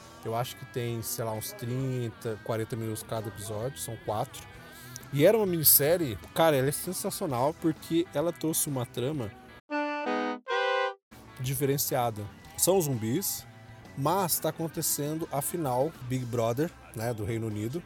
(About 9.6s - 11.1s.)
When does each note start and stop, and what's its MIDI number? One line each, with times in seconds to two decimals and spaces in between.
9.71 10.04 62
10.05 10.32 56
10.05 10.32 59
10.05 10.32 63
10.49 10.87 67
10.49 10.87 71
10.49 10.87 72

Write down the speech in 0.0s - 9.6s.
eu acho que tem, sei lá, uns 30, 40 minutos cada episódio, são quatro. E era uma minissérie, cara, ela é sensacional porque ela trouxe uma trama